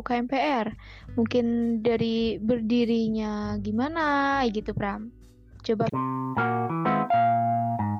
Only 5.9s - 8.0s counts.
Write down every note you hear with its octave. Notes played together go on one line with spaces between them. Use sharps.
C3
A#2 A#3 F#4
E3
D#3 G#3 B3 C4 E4 F4
A#2 F5
G#2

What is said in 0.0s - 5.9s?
UKMPR, mungkin dari berdirinya gimana gitu Pram? Coba